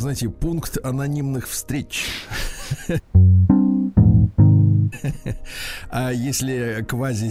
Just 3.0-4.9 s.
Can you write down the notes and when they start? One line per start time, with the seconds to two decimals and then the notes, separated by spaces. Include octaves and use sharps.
3.15 F#2
3.50 G3 C4 D4
3.97 A#1 E2 G#2
4.38 G#2 C3 D#3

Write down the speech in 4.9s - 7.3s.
А если квази